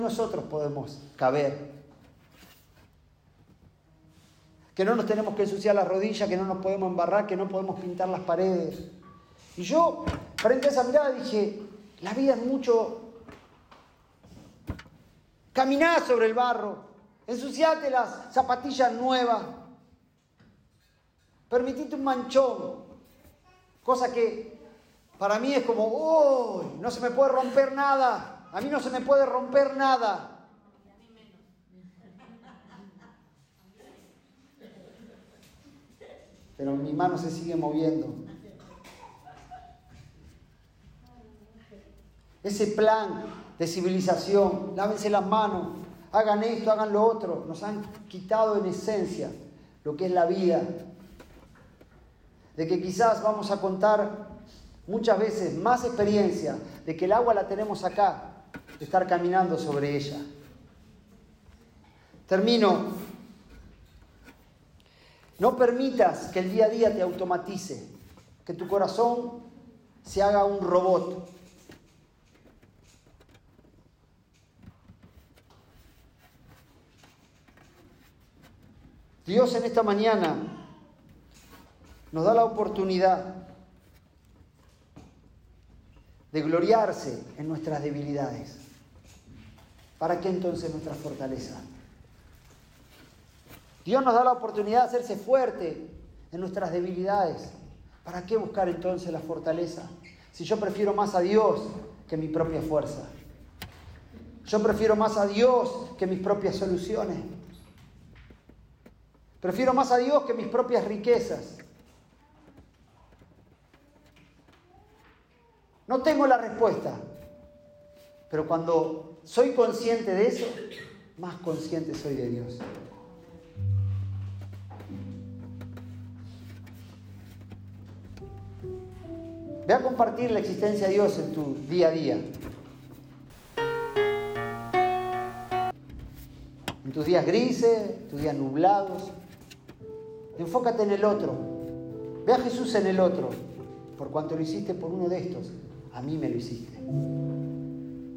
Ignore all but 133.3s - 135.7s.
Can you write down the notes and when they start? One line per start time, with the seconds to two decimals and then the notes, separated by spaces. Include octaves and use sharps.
133.57 C#3 A#4
133.96 A#2 G#4
134.35 A#2
134.73 A#2 F#4
135.12 A#2
135.51 A#2 F#4